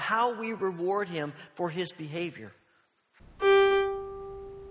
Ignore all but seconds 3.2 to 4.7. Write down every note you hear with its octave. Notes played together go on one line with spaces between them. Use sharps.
G4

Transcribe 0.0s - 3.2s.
how we reward him for his behavior.